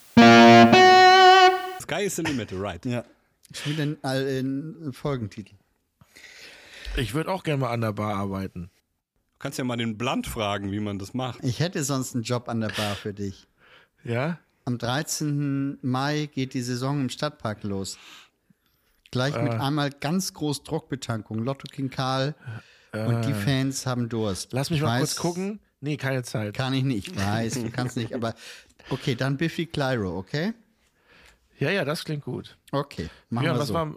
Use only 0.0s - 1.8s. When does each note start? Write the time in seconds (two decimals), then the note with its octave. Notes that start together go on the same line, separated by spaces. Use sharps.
0.18 A#3 F4
0.74 F#4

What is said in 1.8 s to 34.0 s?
Sky is the Limette, right. ja. Schon wieder ein, äh, Folgentitel. Ich würde auch gerne mal an der Bar arbeiten. Du kannst ja mal den Blunt fragen, wie man das macht. Ich hätte sonst einen Job an der Bar für dich. Ja? Am 13. Mai geht die Saison im Stadtpark los. Gleich mit einmal ganz groß Druckbetankung. Lotto King Karl und die Fans haben Durst. Lass mich Ich mal weiß, kurz gucken. Nee, keine Zeit. Kann ich nicht. Ich weiß, du kannst nicht. Aber okay, dann Biffy Clyro, okay? Ja, ja, das klingt gut. Okay, machen ja, wir was so. war,